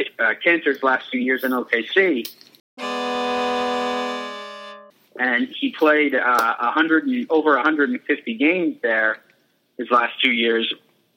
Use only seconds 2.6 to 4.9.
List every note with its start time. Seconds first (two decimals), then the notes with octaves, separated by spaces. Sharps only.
2.79 G#3 B3 D5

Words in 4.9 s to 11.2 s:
and he played uh, 100 and, over 150 games there his last two years,